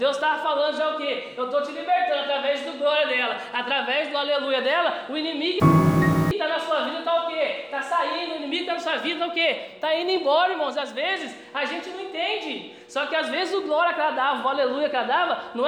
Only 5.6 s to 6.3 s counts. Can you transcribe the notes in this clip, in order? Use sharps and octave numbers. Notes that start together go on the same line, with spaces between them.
G#1 F#2 C#3 E3 C#6
A#6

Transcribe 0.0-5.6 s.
Deus estava falando já o que? Eu estou te libertando através do glória dela, através do aleluia dela, o inimigo que